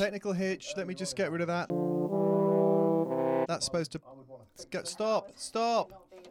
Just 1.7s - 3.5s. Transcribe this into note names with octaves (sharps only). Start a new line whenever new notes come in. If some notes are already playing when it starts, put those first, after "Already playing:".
Already playing: D3 F3
E3 G3
C3 E3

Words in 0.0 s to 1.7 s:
Technical hitch. Let me just get rid of that.